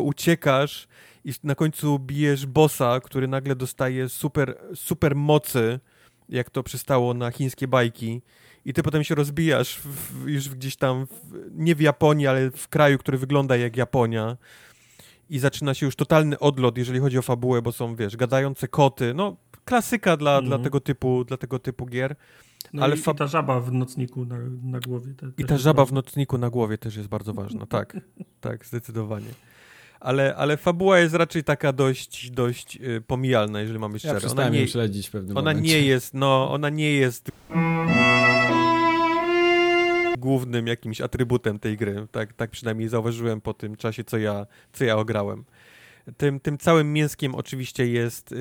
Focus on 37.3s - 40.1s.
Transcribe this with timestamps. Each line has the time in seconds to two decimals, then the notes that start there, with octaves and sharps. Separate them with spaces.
37.51 E3
37.90 B2 E5
38.51 E4
39.23 F4 F5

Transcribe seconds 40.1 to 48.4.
głównym jakimś atrybutem tej gry. Tak, tak przynajmniej zauważyłem po tym czasie, co ja, co ja ograłem. Tym, tym całym mięskiem oczywiście jest,